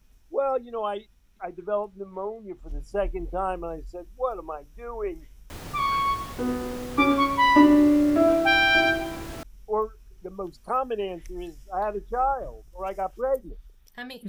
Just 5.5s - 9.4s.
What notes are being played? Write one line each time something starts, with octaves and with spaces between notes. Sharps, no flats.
D6
C#6
B3
C#4 D6
C#6
B5
D4
E4
G5
E4